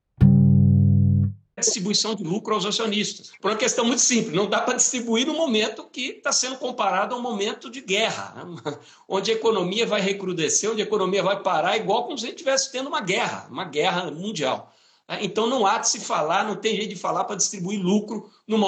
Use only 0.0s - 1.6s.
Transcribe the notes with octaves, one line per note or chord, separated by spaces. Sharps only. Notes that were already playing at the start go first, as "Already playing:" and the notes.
G2 C#3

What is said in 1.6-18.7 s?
distribuição de lucro aos acionistas. Por uma questão muito simples: não dá para distribuir no momento que está sendo comparado a um momento de guerra, né? onde a economia vai recrudescer, onde a economia vai parar, igual como se a gente estivesse tendo uma guerra, uma guerra mundial. Então não há de se falar, não tem jeito de falar para distribuir lucro numa